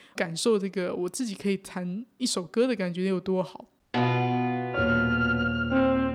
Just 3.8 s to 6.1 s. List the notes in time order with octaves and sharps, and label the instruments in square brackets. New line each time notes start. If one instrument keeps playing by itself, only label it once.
[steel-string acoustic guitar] B2 B3 F4
[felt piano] D#1 C#5 [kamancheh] F6
[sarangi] C4